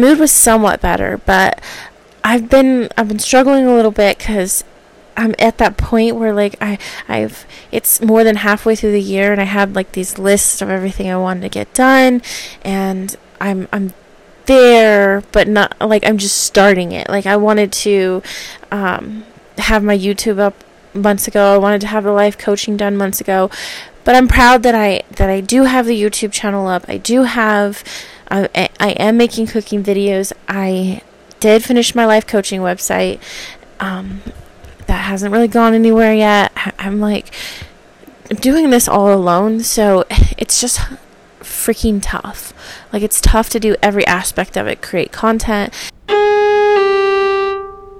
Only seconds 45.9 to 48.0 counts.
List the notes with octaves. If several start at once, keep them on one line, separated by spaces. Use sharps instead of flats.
G#4
G4